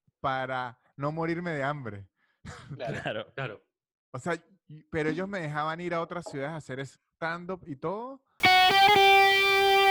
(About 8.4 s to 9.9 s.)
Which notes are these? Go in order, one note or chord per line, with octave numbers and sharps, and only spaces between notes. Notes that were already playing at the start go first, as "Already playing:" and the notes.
F#4
G4
G#4
G4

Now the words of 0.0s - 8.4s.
para no morirme de hambre. Claro. Claro. O sea, pero ellos me dejaban ir a otras ciudades a hacer stand-up y todo,